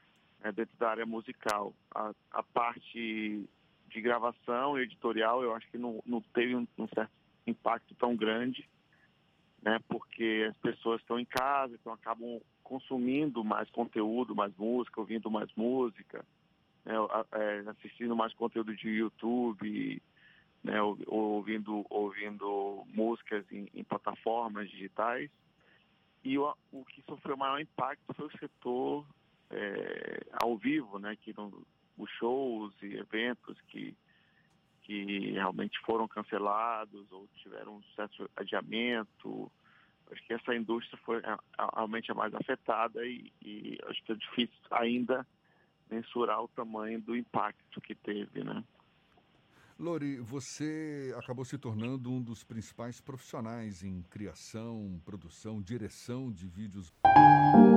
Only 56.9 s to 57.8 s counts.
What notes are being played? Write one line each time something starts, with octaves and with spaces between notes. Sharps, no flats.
G5
D3 G#5
G3 A#3